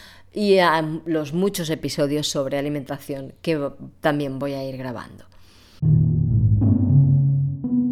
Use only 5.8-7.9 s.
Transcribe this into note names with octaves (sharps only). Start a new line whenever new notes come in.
F1 A#2 D#3
A#1 G#2
G2 A3 B3 C#4
C#3
B3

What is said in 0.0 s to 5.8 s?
y a los muchos episodios sobre alimentación que también voy a ir grabando.